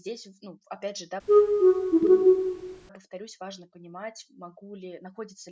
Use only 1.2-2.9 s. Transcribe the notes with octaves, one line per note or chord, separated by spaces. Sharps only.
G#4
F#4
E4
G#4
F#4
F#4